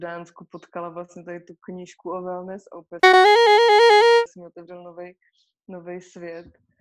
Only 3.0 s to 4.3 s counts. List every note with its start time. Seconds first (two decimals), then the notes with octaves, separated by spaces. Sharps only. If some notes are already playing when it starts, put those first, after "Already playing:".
3.03 F#4
3.13 F#4
3.25 G#4
3.36 A#4
3.47 G#4
3.58 A#4
3.69 G#4
3.79 A#4
3.90 G#4
4.02 A#4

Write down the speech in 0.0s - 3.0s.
Dánsku potkala vlastně tady tu knížku o wellness a úplně